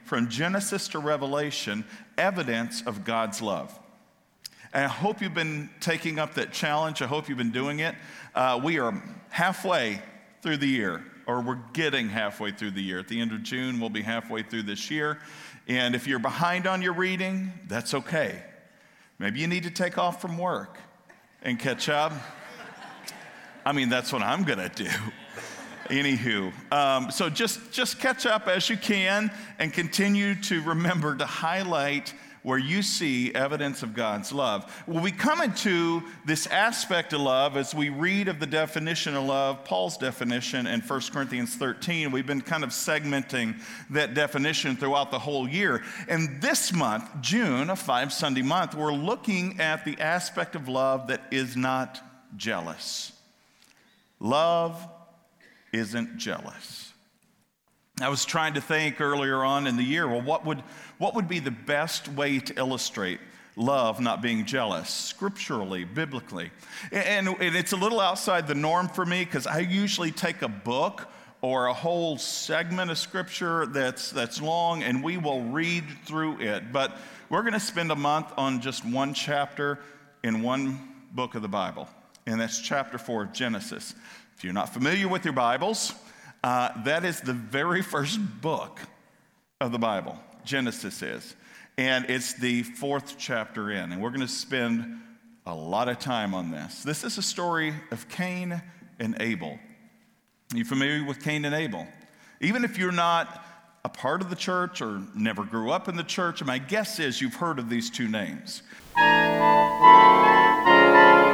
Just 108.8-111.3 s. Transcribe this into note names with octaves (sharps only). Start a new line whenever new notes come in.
E3 A3 D4 G#5 A#5
A5 B5
D#3 F#3 A3 C4 F4 A5 B5
A5 B5
D3 F3 G#3 C#4 F4 A#5 C6
A5 B5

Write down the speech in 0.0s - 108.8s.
from Genesis to Revelation evidence of God's love. And I hope you've been taking up that challenge. I hope you've been doing it. Uh, we are halfway through the year, or we're getting halfway through the year. At the end of June, we'll be halfway through this year. And if you're behind on your reading, that's okay. Maybe you need to take off from work and catch up. I mean, that's what I'm going to do. Anywho, um, so just, just catch up as you can and continue to remember to highlight where you see evidence of God's love. Well, we come into this aspect of love as we read of the definition of love, Paul's definition in 1 Corinthians 13. We've been kind of segmenting that definition throughout the whole year. And this month, June, a five Sunday month, we're looking at the aspect of love that is not jealous. Love isn't jealous. I was trying to think earlier on in the year, well, what would, what would be the best way to illustrate love not being jealous, scripturally, biblically? And, and it's a little outside the norm for me because I usually take a book or a whole segment of scripture that's, that's long and we will read through it. But we're going to spend a month on just one chapter in one book of the Bible, and that's chapter 4 of Genesis. If you're not familiar with your Bibles, uh, that is the very first book of the Bible, Genesis is. And it's the fourth chapter in. And we're going to spend a lot of time on this. This is a story of Cain and Abel. Are you familiar with Cain and Abel? Even if you're not a part of the church or never grew up in the church, my guess is you've heard of these two names.